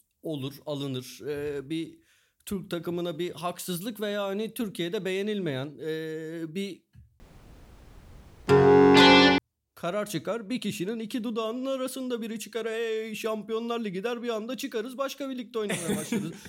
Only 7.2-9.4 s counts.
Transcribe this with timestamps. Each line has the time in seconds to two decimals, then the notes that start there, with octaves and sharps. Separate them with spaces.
8.49 F#2 C#3
8.97 D4 B4 C5 G#5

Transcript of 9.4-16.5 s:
karar çıkar. Bir kişinin iki dudağının arasında biri çıkar. Ey Şampiyonlar Ligi der bir anda çıkarız başka bir ligde oynamaya başlarız.